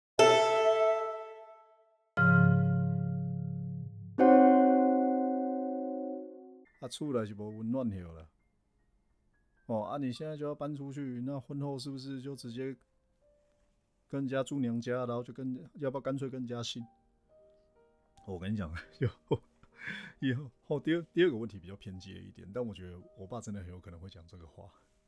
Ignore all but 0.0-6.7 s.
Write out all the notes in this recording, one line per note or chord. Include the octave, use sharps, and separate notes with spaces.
A4 E5
G#2 C#3 F3 F6
C4 D#4 F#4 C5 C#5 F#5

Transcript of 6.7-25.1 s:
啊，出来是无温暖了，哦，啊，你现在就要搬出去，那婚后是不是就直接跟人家住娘家，然后就跟要不要干脆跟人家姓？我跟你讲， 以后以后后第二第二个问题比较偏激一点，但我觉得我爸真的很有可能会讲这个话，